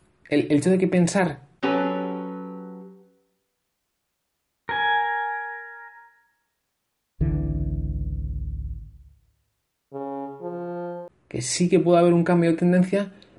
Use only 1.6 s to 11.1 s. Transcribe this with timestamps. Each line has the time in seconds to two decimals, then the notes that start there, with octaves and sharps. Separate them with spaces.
1.63 F#3 C#4 G4 A4 B4
4.69 A#4 G#5
7.20 G#1 C#2 D3 E3
9.93 C#3
10.41 F3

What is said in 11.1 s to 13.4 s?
que sí que puede haber un cambio de tendencia,